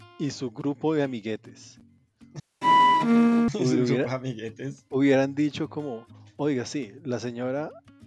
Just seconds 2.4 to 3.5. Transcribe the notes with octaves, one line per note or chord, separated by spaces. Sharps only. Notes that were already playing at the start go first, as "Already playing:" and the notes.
B5
A#3